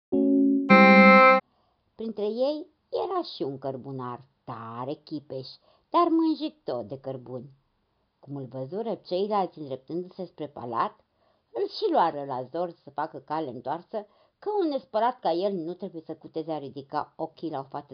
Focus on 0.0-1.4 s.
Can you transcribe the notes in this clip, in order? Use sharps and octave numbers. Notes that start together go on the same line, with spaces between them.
A3 C#4 F#4
G3 G#3 C4 E4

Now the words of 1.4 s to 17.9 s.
Printre ei era și un cărbunar, tare chipeș, dar mânjit tot de cărbuni. Cum îl văzură ceilalți îndreptându-se spre palat, îl și luară la zor să facă cale întoarsă, că un nespărat ca el nu trebuie să cuteze a ridica ochii la o fată